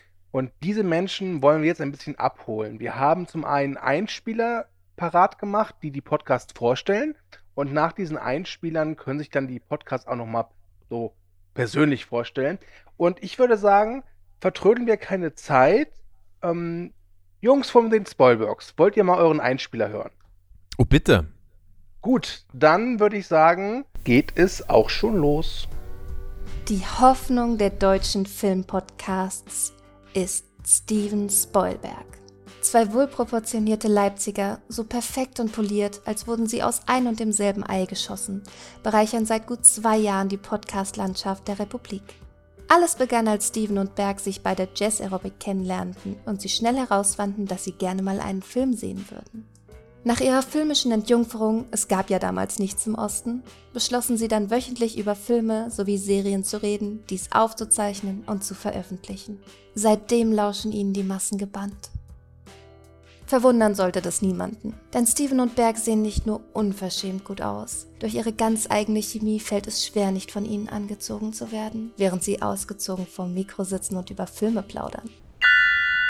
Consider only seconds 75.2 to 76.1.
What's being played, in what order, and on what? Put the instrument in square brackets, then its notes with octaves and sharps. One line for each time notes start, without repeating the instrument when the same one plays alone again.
[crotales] F6 F#6 A6 B6 F7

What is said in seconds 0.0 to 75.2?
Und diese Menschen wollen wir jetzt ein bisschen abholen. Wir haben zum einen Einspieler parat gemacht, die die Podcasts vorstellen. Und nach diesen Einspielern können sich dann die Podcasts auch nochmal so persönlich vorstellen. Und ich würde sagen, vertrödeln wir keine Zeit. Ähm, Jungs von den Spoilbergs, wollt ihr mal euren Einspieler hören? Oh, bitte. Gut, dann würde ich sagen, geht es auch schon los. Die Hoffnung der deutschen Filmpodcasts ist Steven Spoilberg. Zwei wohlproportionierte Leipziger, so perfekt und poliert, als wurden sie aus ein und demselben Ei geschossen, bereichern seit gut zwei Jahren die Podcast-Landschaft der Republik. Alles begann, als Steven und Berg sich bei der Jazz Aerobic kennenlernten und sie schnell herausfanden, dass sie gerne mal einen Film sehen würden. Nach ihrer filmischen Entjungferung, es gab ja damals nichts im Osten, beschlossen sie dann wöchentlich über Filme sowie Serien zu reden, dies aufzuzeichnen und zu veröffentlichen. Seitdem lauschen ihnen die Massen gebannt. Verwundern sollte das niemanden, denn Steven und Berg sehen nicht nur unverschämt gut aus. Durch ihre ganz eigene Chemie fällt es schwer, nicht von ihnen angezogen zu werden, während sie ausgezogen vorm Mikro sitzen und über Filme plaudern.